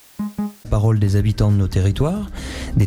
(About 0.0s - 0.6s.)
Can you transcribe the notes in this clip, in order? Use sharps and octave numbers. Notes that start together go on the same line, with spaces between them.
G#3
G#3